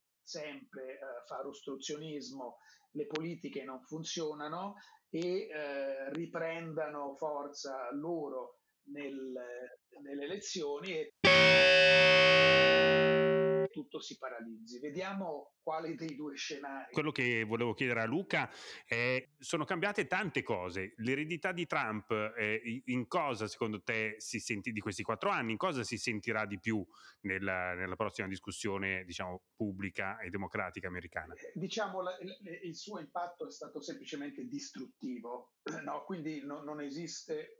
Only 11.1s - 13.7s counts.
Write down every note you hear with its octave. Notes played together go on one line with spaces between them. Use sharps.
G4 C#5